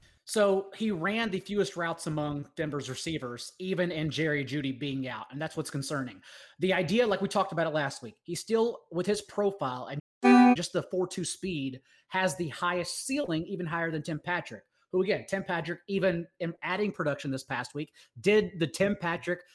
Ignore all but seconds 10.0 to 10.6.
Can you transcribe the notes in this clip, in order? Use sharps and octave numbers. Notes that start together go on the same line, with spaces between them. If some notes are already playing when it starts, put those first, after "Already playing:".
B3 G4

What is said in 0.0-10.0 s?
So he ran the fewest routes among Denver's receivers, even in Jerry Jeudy being out. And that's what's concerning. The idea, like we talked about it last week, he still, with his profile and